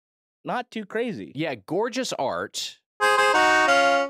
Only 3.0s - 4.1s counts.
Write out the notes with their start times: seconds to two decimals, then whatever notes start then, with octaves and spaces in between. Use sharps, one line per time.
3.01 G#4 C5
3.17 G#4 C5
3.34 D#4 F#4
3.67 C#4 F4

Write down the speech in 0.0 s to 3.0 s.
not too crazy. Yeah, gorgeous art.